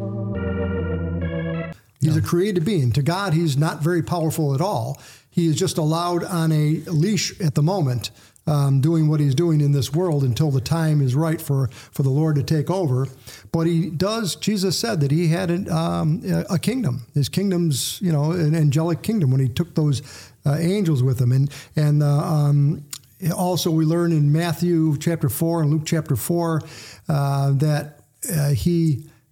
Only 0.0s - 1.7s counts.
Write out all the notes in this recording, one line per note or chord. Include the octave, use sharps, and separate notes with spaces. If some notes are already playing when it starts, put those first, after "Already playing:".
Already playing: A2 G3
F2 A#4
E3
E3 C#5
E5